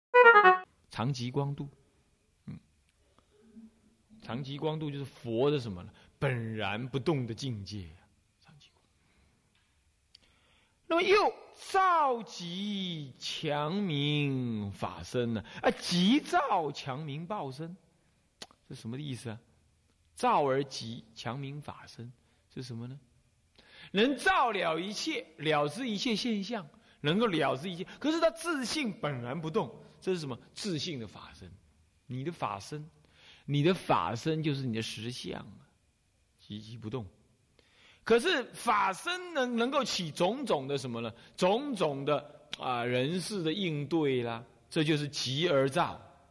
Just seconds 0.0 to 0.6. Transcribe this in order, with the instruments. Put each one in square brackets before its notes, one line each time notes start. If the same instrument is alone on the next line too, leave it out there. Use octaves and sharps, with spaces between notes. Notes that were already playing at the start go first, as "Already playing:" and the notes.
[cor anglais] B4
A#4
G#4
F#4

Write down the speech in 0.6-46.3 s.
长极光度。嗯，长极光度就是佛的什么呢？本然不动的境界。那么又造极强明法身呢？啊，急造强明报身，这什么意思啊？造而极强名法身是什么呢？能照了一切，了知一切现象，能够了知一切。可是他自信本然不动，这是什么？自信的法身。你的法身，你的法身就是你的实相啊，积极不动。可是法身能能够起种种的什么呢？种种的啊人事的应对啦，这就是急而造，